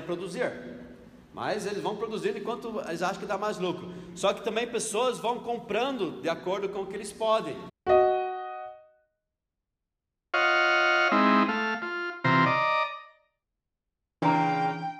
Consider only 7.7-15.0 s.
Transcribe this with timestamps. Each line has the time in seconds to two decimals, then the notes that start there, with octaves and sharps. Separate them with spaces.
7.87 F#4 D#5
10.34 F4 C#5 D#5 F5 F#5
11.12 G#3 C4 D#4 E4
11.48 A3 F5
11.82 F4
12.24 C3 E3 F4 C5 A#5
12.46 D5 D#5 A#5
14.22 A#2 C#3 E3 A#3 D4 G5 A#5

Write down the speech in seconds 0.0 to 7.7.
produzir. Mas eles vão produzindo enquanto eles acham que dá mais lucro. Só que também pessoas vão comprando de acordo com o que eles podem,